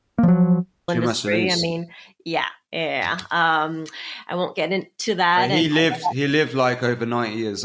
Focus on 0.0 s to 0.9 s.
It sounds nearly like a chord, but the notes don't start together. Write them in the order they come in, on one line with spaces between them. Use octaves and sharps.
A#3 F3 F#3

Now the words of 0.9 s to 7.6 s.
Too industry. I mean, yeah, yeah. Um, I won't get into that. he lived. He lived like over ninety years